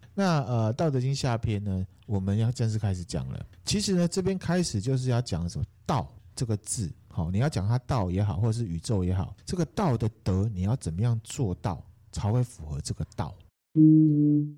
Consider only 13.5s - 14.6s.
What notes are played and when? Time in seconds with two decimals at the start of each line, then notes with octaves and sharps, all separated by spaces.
13.76 D#3
14.08 D3